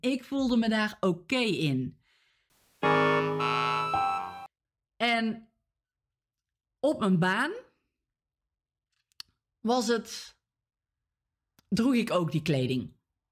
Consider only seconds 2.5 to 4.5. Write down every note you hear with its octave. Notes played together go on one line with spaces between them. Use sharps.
G#1 E3 G#4 A#4 D5 C#6
B2 E6
F#2 G5